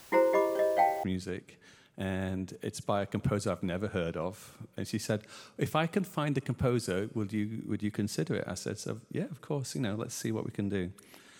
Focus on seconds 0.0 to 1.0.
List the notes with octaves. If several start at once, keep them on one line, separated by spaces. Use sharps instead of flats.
E4 F#4 G#4 C5 A#5
G4 D#5 B5 D6
C#5 D#5
C#5 F5 G5 A5